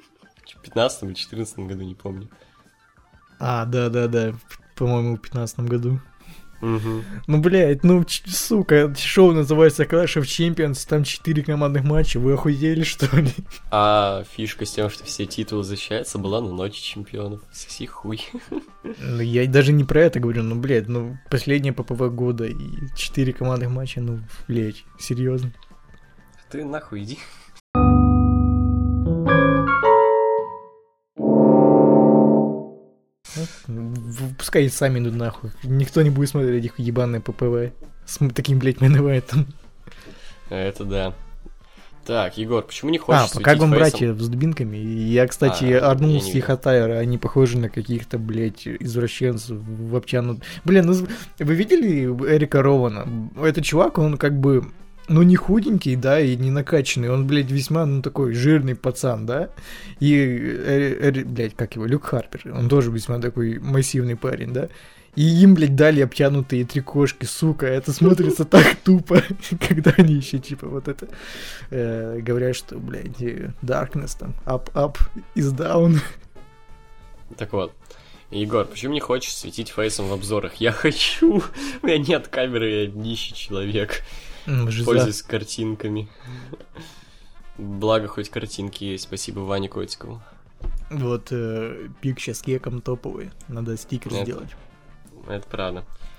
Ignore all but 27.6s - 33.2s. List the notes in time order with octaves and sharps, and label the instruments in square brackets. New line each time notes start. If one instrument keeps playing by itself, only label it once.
[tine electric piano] G1 D2 G2 B3 D#6
E3
G#1 C#4 B4 C5 D6 G#6
C#6 F6
A4 C#5 A#5 B5
[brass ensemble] D2 A2 C3 D#3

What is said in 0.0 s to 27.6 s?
В 15 или 14 году, не помню. А, да-да-да, по-моему, в 15 году. Угу. Ну, блядь, ну, сука, шоу называется Clash of Champions, там четыре командных матча, вы охуели, что ли? А фишка с тем, что все титулы защищаются, была на Ночи Чемпионов. Соси хуй. Ну, я даже не про это говорю, ну, блядь, ну, последнее ППВ года и четыре командных матча, ну, блядь, серьезно. Ты нахуй иди.